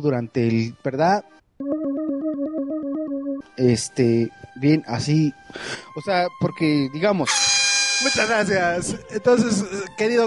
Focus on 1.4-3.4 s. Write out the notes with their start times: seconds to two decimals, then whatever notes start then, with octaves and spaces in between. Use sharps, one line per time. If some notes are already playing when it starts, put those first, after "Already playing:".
1.60 C#4
1.72 D#4
1.84 C#4
1.97 D#4
2.08 C#4
2.21 D#4
2.34 C#4
2.46 D#4
2.58 C#4
2.70 D#4
2.83 C#4
2.95 D#4
3.07 C#4